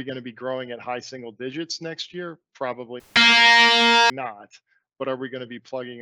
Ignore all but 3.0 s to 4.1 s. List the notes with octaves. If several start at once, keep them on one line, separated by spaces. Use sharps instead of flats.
A#3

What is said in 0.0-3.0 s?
going to be growing at high single digits next year? Probably